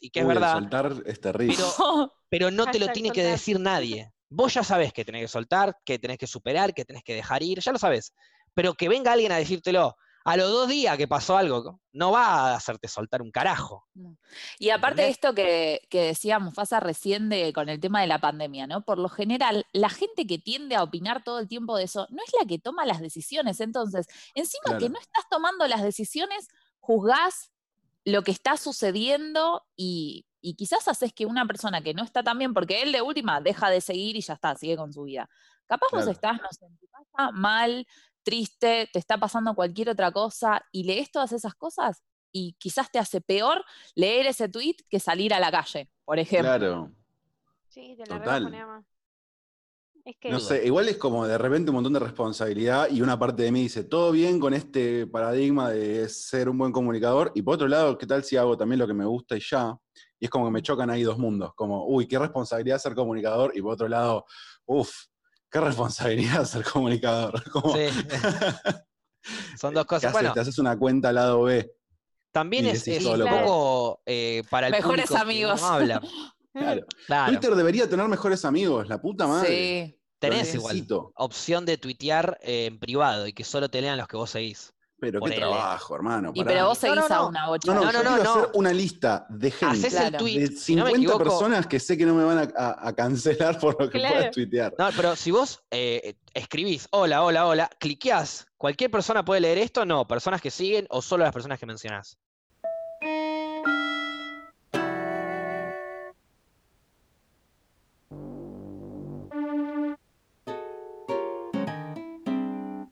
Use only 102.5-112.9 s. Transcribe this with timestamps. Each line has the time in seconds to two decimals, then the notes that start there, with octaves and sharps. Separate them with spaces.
102.64 E5
103.02 D#4 D#7
103.65 D4 E5 F6
104.74 C2 F2 E4 F#4 D5 E5
108.11 G1
109.31 D4
110.47 F#4 G#4 A4 D#5
111.08 F4 G4 G#4 A#4 C#5
111.53 D#3 F#3 G#3 C#4 C5
111.67 D3 D#3 D#5 G#5
111.96 E4
112.26 G3 C4 D4 G#4 E5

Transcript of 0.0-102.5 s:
y que es Uy, verdad Soltar es terrible. Pero- pero no te lo tiene que soltar. decir nadie. Vos ya sabés que tenés que soltar, que tenés que superar, que tenés que dejar ir, ya lo sabés. Pero que venga alguien a decírtelo a los dos días que pasó algo, no va a hacerte soltar un carajo. Y aparte de esto que, que decía Mufasa recién de, con el tema de la pandemia, ¿no? Por lo general, la gente que tiende a opinar todo el tiempo de eso no es la que toma las decisiones. Entonces, encima Claro. que no estás tomando las decisiones, juzgás lo que está sucediendo y Y quizás haces que una persona que no está tan bien, porque él de última deja de seguir y ya está, sigue con su vida. Capaz vos estás, no sé, en tu casa mal, triste, te está pasando cualquier otra cosa y lees todas esas cosas y quizás te hace peor leer ese tweet que salir a la calle, por ejemplo. Claro. Sí, te la Total. Es que No sé, igual es como de repente un montón de responsabilidad y una parte de mí dice, todo bien con este paradigma de ser un buen comunicador y por otro lado, ¿qué tal si hago también lo que me gusta y ya? Y es como que me chocan ahí dos mundos, como, uy, qué responsabilidad ser comunicador y por otro lado, uff, qué responsabilidad ser comunicador. Como, Sí. Son dos ¿qué cosas. haces? Bueno, Te haces una cuenta al lado B. también es, es un poco eh, para el Mejores público que amigos. no habla. Claro. Claro. Twitter debería tener mejores amigos, la puta madre. Sí. Tenés igual opción de tuitear eh, en privado y que solo te lean los que vos seguís. Pero qué Ponele. trabajo, hermano. Y pará. pero vos No, no, seguís a no. una bocha. No, no, No, yo no, quiero no, hacer no. una lista de gente. Haces Claro. el tweet. de si no 50 me equivoco, personas que sé que no me van a, a- a cancelar por lo que Claro. puedas tuitear. No, pero si vos eh, escribís hola, hola, hola, cliqueás, cualquier persona puede leer esto, no, personas que siguen o solo las personas que mencionás.